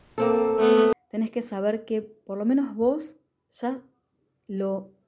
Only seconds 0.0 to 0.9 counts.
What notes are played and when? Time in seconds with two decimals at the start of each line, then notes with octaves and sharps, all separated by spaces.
0.18 A#3 C4 A4
0.58 A3 B3